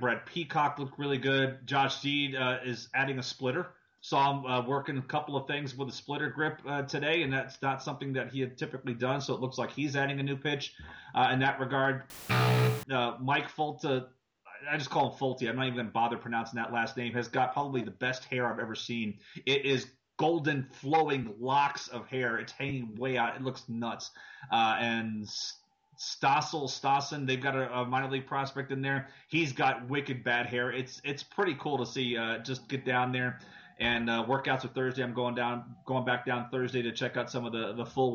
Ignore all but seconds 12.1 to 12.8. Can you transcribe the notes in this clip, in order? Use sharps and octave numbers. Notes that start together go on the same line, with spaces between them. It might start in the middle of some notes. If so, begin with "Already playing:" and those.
B1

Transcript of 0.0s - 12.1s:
Brad Peacock looked really good. Josh Zeid uh, is adding a splitter. Saw him uh, working a couple of things with a splitter grip uh, today, and that's not something that he had typically done. So it looks like he's adding a new pitch uh, in that regard.